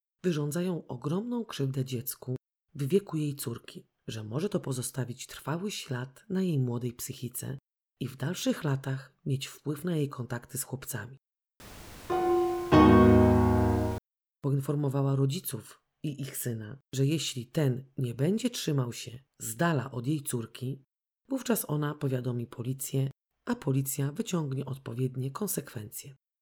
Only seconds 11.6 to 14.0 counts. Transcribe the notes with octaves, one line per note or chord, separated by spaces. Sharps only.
F4 F#5
D#2 G#2 B3 D#4 F#4 D#5